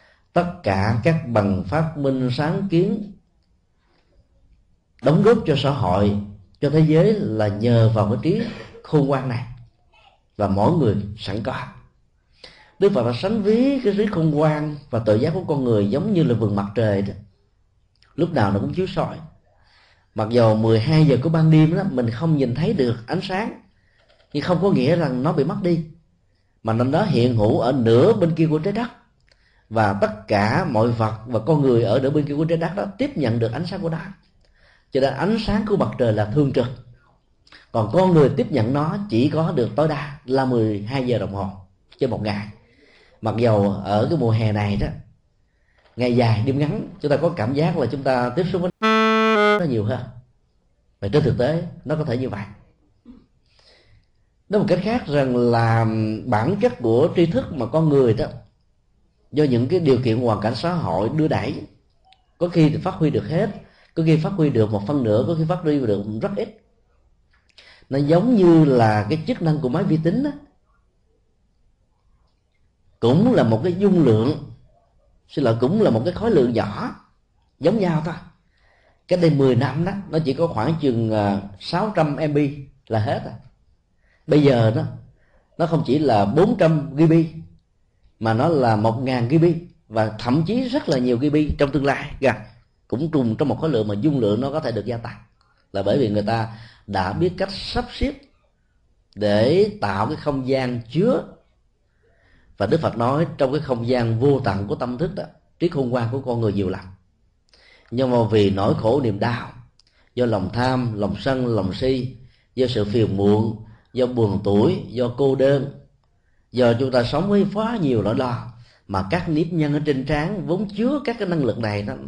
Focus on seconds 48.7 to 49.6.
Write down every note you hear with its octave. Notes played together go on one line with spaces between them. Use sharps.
A3
G#3